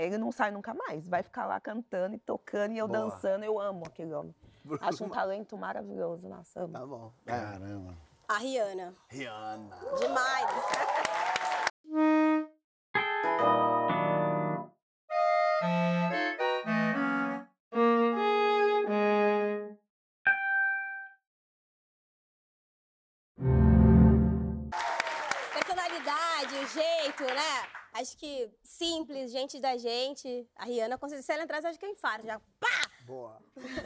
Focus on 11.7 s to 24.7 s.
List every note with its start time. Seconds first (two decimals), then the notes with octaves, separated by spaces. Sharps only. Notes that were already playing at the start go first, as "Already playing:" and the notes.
11.87 D#4
12.95 G#4 A4 G5
13.23 E3 G#5
13.39 A#2 G3 D#4 D#5
13.89 D#3 F#3 D4
15.10 D#5 F5
15.61 F3 E5
16.11 D#4 F4 A4 C#5 E5 F5
16.39 F#4 B4 D#5 G5 A#5
16.65 E3 A3 D#5
16.94 E3 F#3 A#3 B3 C#4
17.74 A#3
18.15 G#4
18.88 G#3
20.27 G5
23.40 D2 G2 C3 F3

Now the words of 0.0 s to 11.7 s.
Ele não sai nunca mais. Vai ficar lá cantando e tocando e eu Boa. dançando. Eu amo aquele homem. Bruno Acho um talento maravilhoso na samba. Tá bom. Caramba. A Rihanna. Rihanna. Demais.